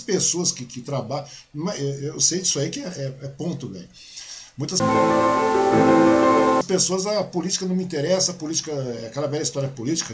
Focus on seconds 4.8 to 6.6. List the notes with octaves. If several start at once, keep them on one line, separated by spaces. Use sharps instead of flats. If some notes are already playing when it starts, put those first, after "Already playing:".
Already playing: A2 E3 C4 C5
A4
C5
D5
C5
A4
G4
A2 E3 C4 A4
C5
D5
C5
A4
C5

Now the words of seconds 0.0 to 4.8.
pessoas que, que trabalham. Eu sei disso aí que é, é, é ponto, velho. Muitas